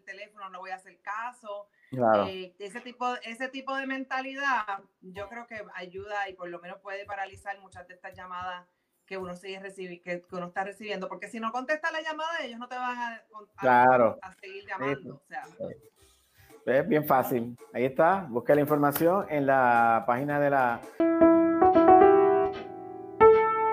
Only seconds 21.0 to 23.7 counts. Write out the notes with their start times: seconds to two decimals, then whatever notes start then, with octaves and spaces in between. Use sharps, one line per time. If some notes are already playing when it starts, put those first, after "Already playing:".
Already playing: E4
21.21 E4
21.61 F#4
21.75 E4
21.88 F#4
22.01 G4
23.21 A4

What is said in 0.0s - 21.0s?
teléfono, no voy a hacer caso. Claro. Eh, ese, tipo, ese tipo de mentalidad yo creo que ayuda y por lo menos puede paralizar muchas de estas llamadas que uno sigue recibi que, que, uno está recibiendo, porque si no contesta la llamada, ellos no te van a, a, claro. a seguir llamando. O sea. Es bien fácil. Ahí está. Busca la información en la página de la